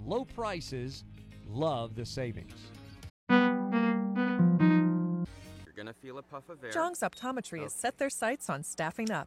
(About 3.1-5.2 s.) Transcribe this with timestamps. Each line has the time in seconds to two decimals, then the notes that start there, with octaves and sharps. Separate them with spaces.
3.29 G3 B3
3.72 A#3
4.16 B3
4.38 F3
4.60 F3 D#4